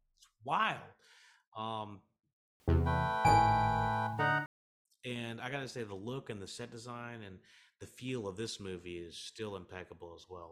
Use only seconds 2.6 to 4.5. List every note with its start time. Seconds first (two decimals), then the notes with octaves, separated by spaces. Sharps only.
2.68 E2 C3
2.86 A3 B4 G5
3.25 G#1 A2 D#3 G#5 D7
4.19 D3 D#4 F#5 A#5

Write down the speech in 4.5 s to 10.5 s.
and I gotta say, the look and the set design and the feel of this movie is still impeccable as well.